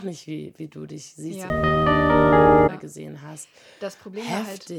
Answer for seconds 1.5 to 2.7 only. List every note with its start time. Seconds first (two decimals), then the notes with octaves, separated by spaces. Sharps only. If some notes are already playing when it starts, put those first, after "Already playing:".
Already playing: D#2 D#5
1.63 D#2 D#5
1.86 D4 D5
2.10 D#2 A#4
2.33 D#3 G#4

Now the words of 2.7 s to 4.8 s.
oder gesehen hast. Das Problem Heftig.